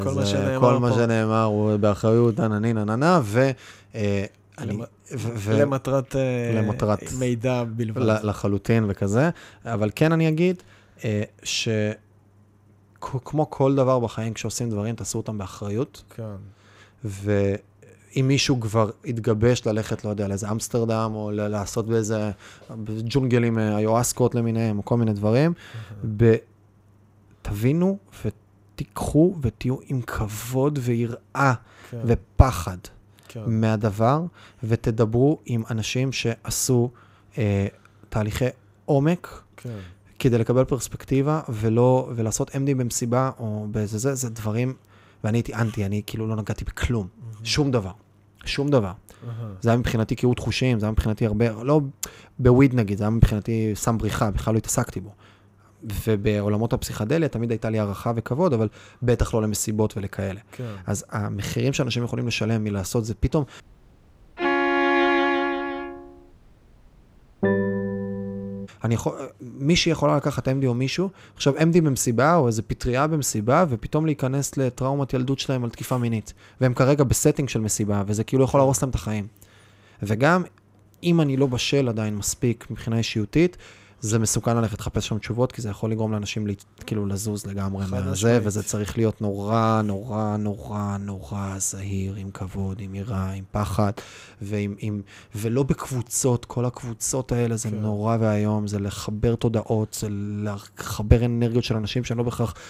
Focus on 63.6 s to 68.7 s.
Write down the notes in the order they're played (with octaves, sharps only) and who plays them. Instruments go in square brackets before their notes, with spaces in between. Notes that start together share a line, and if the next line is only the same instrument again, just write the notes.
[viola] C#4 F4
[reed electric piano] G#2 G3 G4 B4 A6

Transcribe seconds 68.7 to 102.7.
אני יכול, מישהי יכולה לקחת MD או מישהו, עכשיו MD במסיבה או איזה פטריה במסיבה, ופתאום להיכנס לטראומת ילדות שלהם על תקיפה מינית. והם כרגע ב setting של מסיבה, וזה כאילו יכול להרוס להם את החיים. וגם, אם אני לא בשל עדיין מספיק מבחינה אישיותית, זה מסוכן ללכת לחפש שם תשובות, כי זה יכול לגרום לאנשים לה, כאילו לזוז לגמרי מהזה. וזה צריך להיות נורא, נורא, נורא, נורא זהיר, עם כבוד, עם יראה, עם פחד, ועם, עם, ולא בקבוצות, כל הקבוצות האלה זה כן. נורא ואיום, זה לחבר תודעות, זה לחבר אנרגיות של אנשים שאני לא בהכרח